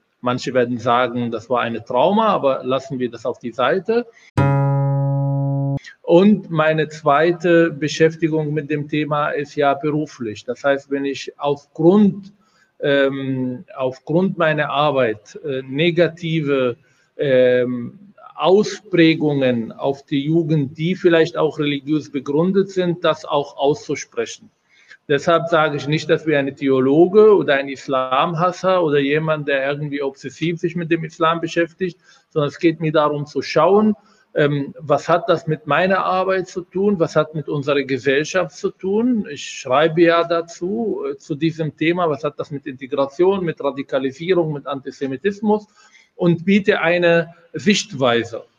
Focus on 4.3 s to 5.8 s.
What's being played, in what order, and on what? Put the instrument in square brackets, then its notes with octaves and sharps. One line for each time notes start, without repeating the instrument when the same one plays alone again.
[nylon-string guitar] C#3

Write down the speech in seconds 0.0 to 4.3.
Manche werden sagen, das war eine Trauma, aber lassen wir das auf die Seite.